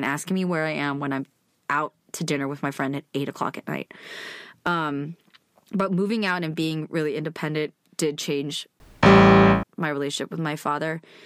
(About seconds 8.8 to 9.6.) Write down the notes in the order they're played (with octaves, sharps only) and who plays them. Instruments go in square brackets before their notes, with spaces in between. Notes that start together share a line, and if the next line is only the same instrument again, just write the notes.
[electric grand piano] A1 G3